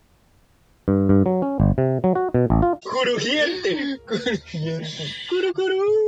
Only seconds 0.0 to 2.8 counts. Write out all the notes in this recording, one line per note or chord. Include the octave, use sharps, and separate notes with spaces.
G2
G2
F#3
C#4
G1
C3
F#3
F#4
B2
A1
F4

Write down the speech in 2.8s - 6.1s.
Crujiente. Curu, curu.